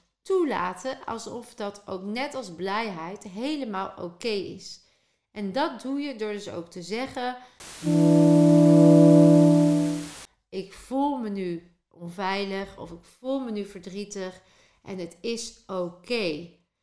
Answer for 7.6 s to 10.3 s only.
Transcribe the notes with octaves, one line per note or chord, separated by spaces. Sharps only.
E3 D4